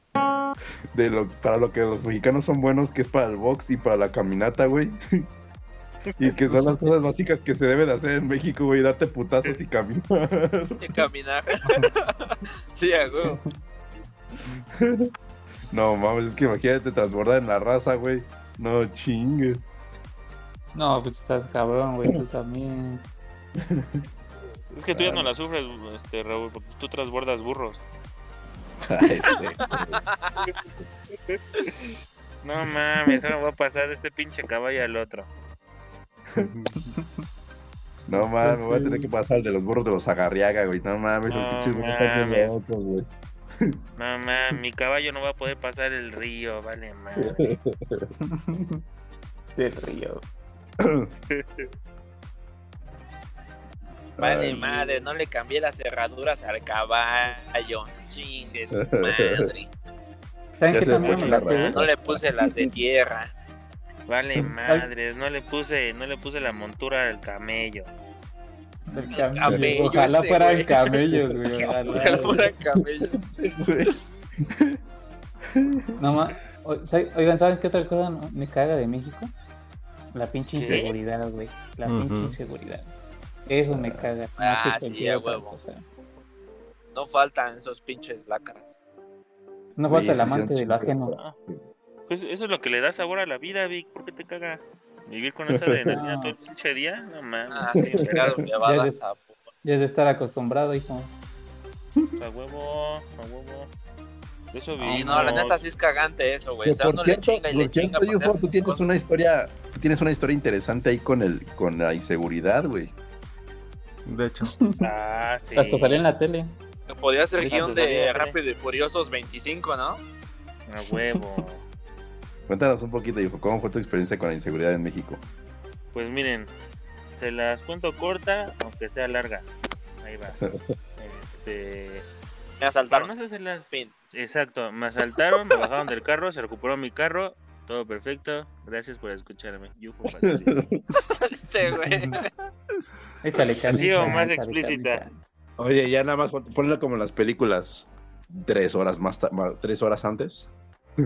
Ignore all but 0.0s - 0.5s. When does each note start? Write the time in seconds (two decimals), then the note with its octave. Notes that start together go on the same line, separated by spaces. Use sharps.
0.15 C#4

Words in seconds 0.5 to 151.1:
de lo, para lo que los mexicanos son buenos, que es para el box y para la caminata, güey. Y que son las cosas básicas que se deben hacer en México, güey, darte putazos y caminar. Y caminar. sí, huevo. No mames, es que imagínate transbordar en la raza, güey. No chingues. No, pues estás cabrón, güey, tú también. Es que tú ya no la sufres, este, Raúl, porque tú transbordas burros. Ay, sí. No mames, ahora va a pasar de este pinche caballo al otro. No mames, me voy a tener que pasar de los burros de los agarriaga, güey. No mames, los No pinches burros están locos, güey. No mames, mi caballo no va a poder pasar el río, vale madre. Del río. Vale, madre, no le cambié las cerraduras al caballo. Chingue su madre. ¿Saben qué también me la? No le puse las de tierra. Vale madres, no le puse, no le puse la montura al camello. El camello. camello Ojalá ese, fuera güey. el camello, güey. ojalá. El pura camello. güey. No ¿sabe- Oigan, ¿saben qué otra cosa me caga de México? La pinche ¿Qué? inseguridad, güey. La pinche inseguridad. Eso me caga. Más que Ah, sí, huevo. cosa. No faltan esos pinches lacras. No falta el amante de lo ajeno. Pues eso es lo que le da sabor a la vida, Vic, ¿por qué te caga? Vivir con esa adrenalina No. todo el pinche día, no mames, Ah, a Ya de- sabor. Ya es de estar acostumbrado, hijo. a huevo, a huevo. De Eso no, la neta sí es cagante eso, güey. O sea, por uno cierto, le chinga y por le chinga. cierto, pues, tú tienes cosas. una historia, tú tienes una historia interesante ahí con el, con la inseguridad, güey. De hecho. Ah, sí. Hasta salió en la tele. Podría ser guion de. Rápido y Furiosos 25, ¿no? A huevo. Cuéntanos un poquito, Yufo, ¿cómo fue tu experiencia con la inseguridad en México? Pues miren, se las cuento corta, aunque sea larga. Ahí va. Este. Me asaltaron. no hacerlas. Fin. Exacto, me asaltaron, me bajaron del carro, se recuperó mi carro, todo perfecto. Gracias por escucharme. Yufo. Este, güey. Así o más explícita. Oye, ya nada más pon- ponlo como en las películas. Tres horas más, tres horas antes.